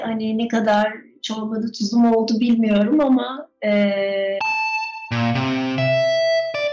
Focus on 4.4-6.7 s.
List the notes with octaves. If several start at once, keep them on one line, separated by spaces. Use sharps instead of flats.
A5
A#2
C3
E5
D5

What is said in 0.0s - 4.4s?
hani ne kadar çorbada tuzum oldu bilmiyorum ama e,